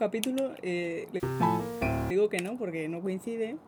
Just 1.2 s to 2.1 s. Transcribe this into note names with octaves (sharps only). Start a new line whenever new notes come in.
C3
A2 F3 A4 G#5 A5 B5
A#3
D1 C4 E5 D7 D#7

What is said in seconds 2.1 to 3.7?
digo que no, porque no coincide.